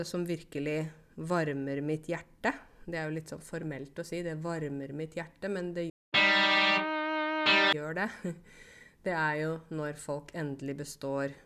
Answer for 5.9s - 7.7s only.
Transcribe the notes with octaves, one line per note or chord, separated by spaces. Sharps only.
G3 D#4
G3